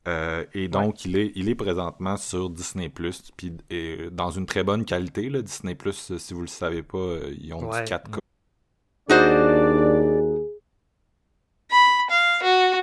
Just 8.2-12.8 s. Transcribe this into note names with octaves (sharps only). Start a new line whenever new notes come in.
D#2 D4 D#4 F#4 G#4 C5 D5
B5
F5
F#4